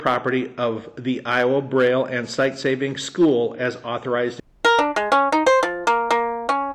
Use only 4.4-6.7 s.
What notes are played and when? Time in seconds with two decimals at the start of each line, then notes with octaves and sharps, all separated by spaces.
4.65 A#4
4.79 D4
4.96 G#3
5.12 C#4
5.32 D#4
5.46 C5
5.63 F3
5.87 A#3
6.11 A#3
6.49 C#4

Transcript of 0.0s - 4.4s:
property of the Iowa Braille and Sight Saving School as authorized